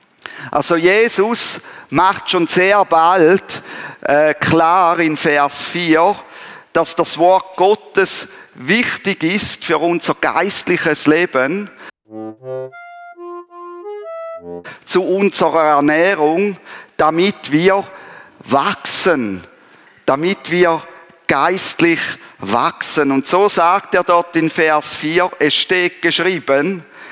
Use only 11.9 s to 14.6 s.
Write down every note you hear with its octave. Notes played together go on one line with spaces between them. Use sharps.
A2
C3
F5
F4
F4
G#4
E5
F2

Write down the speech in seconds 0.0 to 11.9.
Also Jesus macht schon sehr bald äh, klar in Vers 4, dass das Wort Gottes wichtig ist für unser geistliches Leben,